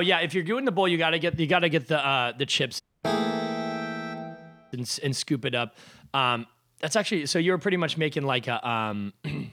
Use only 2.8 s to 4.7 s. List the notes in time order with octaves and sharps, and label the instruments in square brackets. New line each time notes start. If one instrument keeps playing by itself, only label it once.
[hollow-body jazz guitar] E3 [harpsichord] A3 A#3 G#4 [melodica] E5 G5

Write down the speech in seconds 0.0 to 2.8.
Yeah. If you're doing the bowl, you gotta get you gotta get the uh, the chips